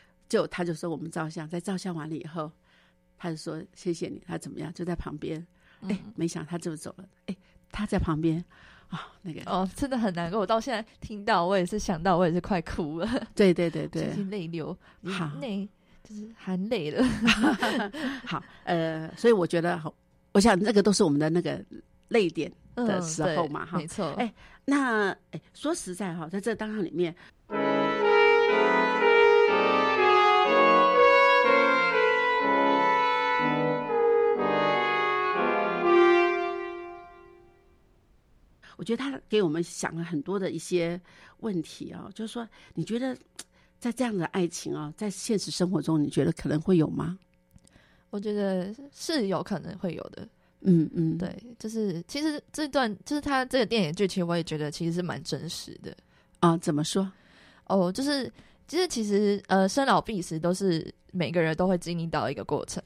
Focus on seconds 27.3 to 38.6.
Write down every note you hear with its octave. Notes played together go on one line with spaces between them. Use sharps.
D#3 G#3 C#4 E4 A4 B4
G#4 A#4
F#3 A3 C4 D#4 A4 B4
G#4 A#4
A#2 G3 C4 D#4 G4 A4
F#4 G#4
F#3 A#3 D#4 B4 C#5
B4 C#5
F3 A#3 C#4 A#4 C5
A4 B4
C#3 F3 G#3 C#4 A4 B4
D#3 G#3 B3 D4
G#4 A#4
D3 G3 B3 D#4 F#4 G#4
F3 G#3 B3 F4 G4
F4 G4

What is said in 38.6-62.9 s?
我觉得他给我们想了很多的一些问题啊、就是说，你觉得在这样的爱情啊，在现实生活中，你觉得可能会有吗？我觉得是有可能会有的。嗯嗯，，对，就是其实这段就是他这个电影剧情，我也觉得其实是蛮真实的。啊，怎么说？哦，就是其实其实呃，生老病死都是每个人都会经历到一个过程。